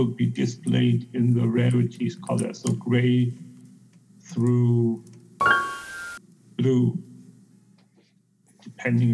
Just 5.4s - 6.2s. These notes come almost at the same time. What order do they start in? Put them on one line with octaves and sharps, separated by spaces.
C#6 F6 G6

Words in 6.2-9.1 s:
blue, depending